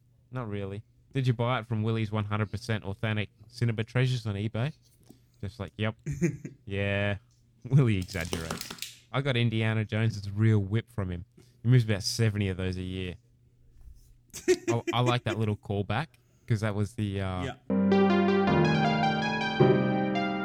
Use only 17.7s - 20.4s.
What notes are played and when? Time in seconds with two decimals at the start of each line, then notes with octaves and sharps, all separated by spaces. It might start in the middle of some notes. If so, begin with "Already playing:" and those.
Already playing: G2 G3 C4 A#4
17.92 G4
18.10 F4
18.28 G4
18.47 F1 F2 D#3 F4
18.65 G#5
18.75 G5
18.85 F5
19.03 G5
19.22 G#5
19.41 G5
19.60 C3 G3 C4 D#4
20.15 F5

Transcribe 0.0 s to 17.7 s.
Not really. Did you buy it from Willie's 100% authentic Cinema Treasures on eBay? Jeff's like, yep. yeah. Willie exaggerates. I got Indiana Jones' real whip from him. He moves about 70 of those a year. I, I like that little callback because that was the. Uh, yeah,